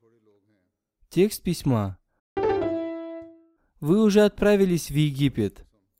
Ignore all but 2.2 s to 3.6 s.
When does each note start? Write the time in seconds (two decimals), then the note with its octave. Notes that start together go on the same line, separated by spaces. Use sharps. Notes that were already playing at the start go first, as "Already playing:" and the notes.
2.37 G4
2.43 A4
2.49 G4
2.55 F4
2.61 E4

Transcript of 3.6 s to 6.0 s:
Вы уже отправились в Египет.